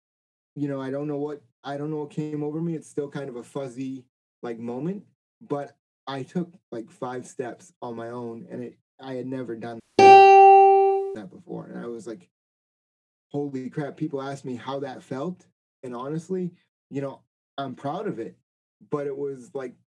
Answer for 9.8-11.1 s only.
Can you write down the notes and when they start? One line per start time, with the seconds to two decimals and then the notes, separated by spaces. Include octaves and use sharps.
9.99 G4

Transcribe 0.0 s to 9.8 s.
you know I don't know what I don't know what came over me. It's still kind of a fuzzy like moment, but I took like five steps on my own and it I had never done